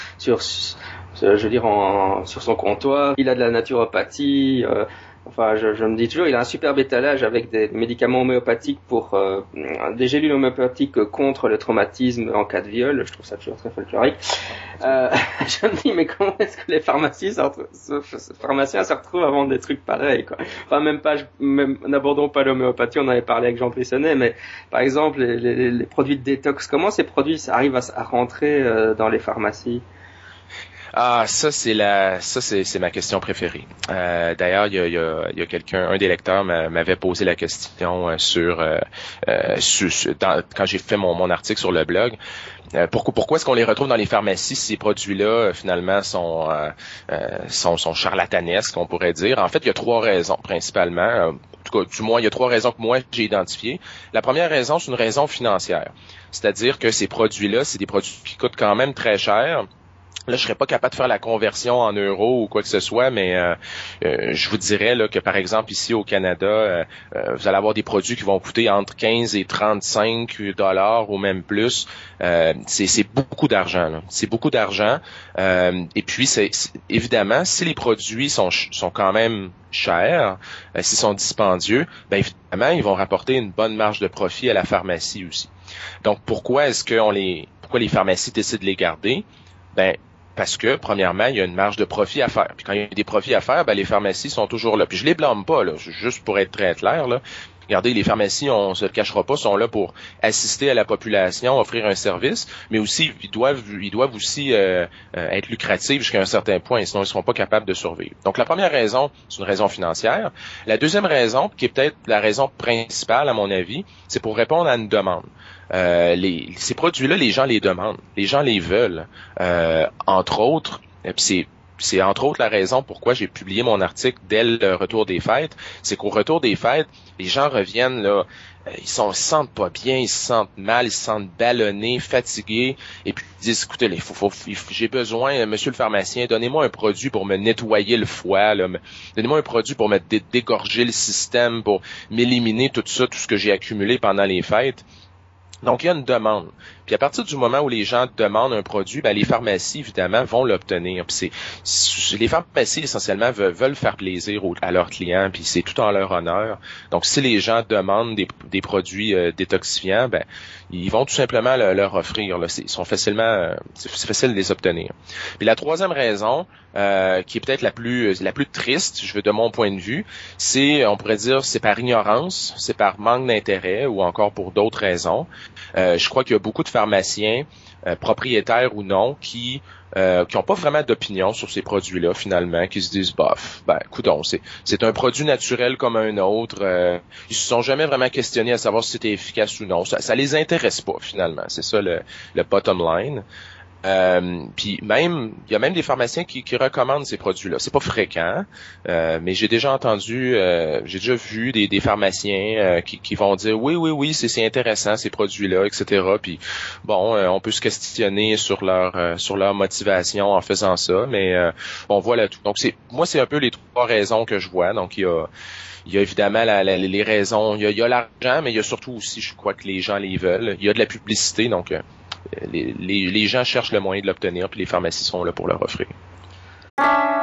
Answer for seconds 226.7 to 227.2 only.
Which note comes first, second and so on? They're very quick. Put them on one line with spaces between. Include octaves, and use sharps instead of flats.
C#4 D4 E5